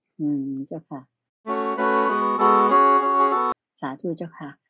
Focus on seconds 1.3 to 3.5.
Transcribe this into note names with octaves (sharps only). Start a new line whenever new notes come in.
A3 C#4 F#4
A3 C#4 F#4 B4
G#3 B3 F#4
G#3 B3 F#4 A4
C#4 F#4 G#4
C#4 F#4
G#4
B3 F#4 A4